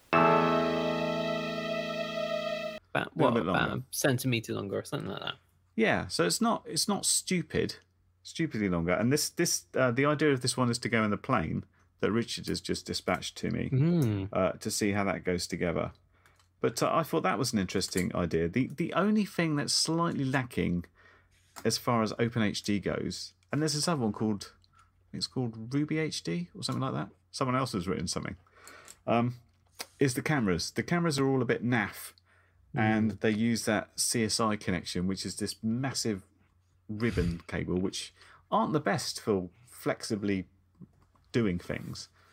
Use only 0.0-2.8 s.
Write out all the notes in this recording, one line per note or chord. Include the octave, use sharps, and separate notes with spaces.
E2 A3 D#5 E5 E6 E7